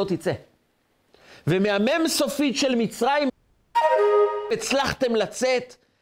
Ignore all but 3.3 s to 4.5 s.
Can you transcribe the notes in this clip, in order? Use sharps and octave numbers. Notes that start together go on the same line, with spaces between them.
A#5
D#5
C5
G#4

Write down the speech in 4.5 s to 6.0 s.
הצלחתם לצאת.